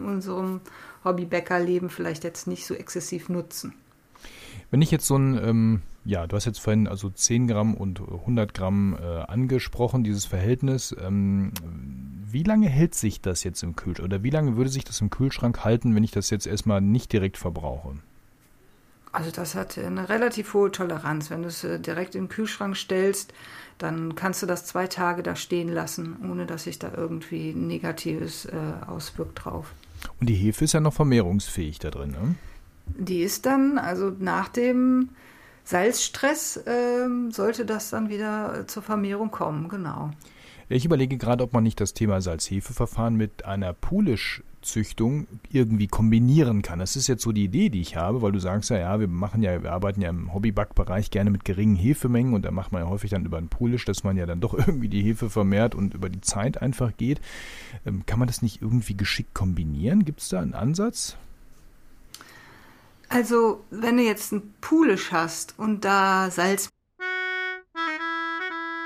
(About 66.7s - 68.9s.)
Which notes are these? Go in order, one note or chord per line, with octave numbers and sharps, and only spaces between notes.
F#4
E4
D#4
E4
F#4
E4